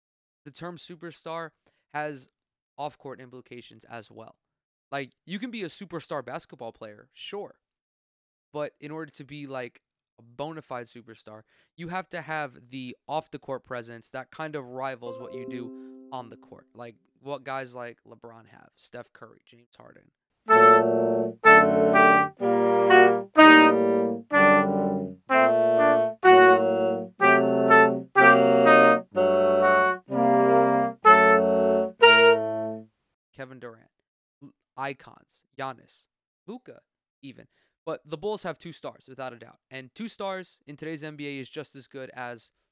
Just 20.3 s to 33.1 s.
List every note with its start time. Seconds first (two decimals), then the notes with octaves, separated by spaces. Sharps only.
20.49 A#2 F#3 A3 A4
21.45 F#2 D3 A3 A4
21.94 G4
22.42 A#2 G3 A#3
22.89 F#4
23.37 A2 G3 A#3 D#4
24.33 F#2 D3 G3 D4
25.29 A#2 A3 C4
25.78 D4
26.25 A2 F#3 A#3 F#4
27.21 C3 F#3 A3 G4
27.69 A4
28.17 C3 F#3 A#3 G4
28.65 D#4
29.14 G2 F#3 A3
29.62 F#4
30.10 C3 G3 A#3
31.05 F#2 F#3 A3 A4
32.01 A2 A3 A#4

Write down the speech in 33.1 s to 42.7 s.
Kevin Durant, icons, Giannis, Luka, even. But the Bulls have two stars, without a doubt. And two stars in today's NBA is just as good as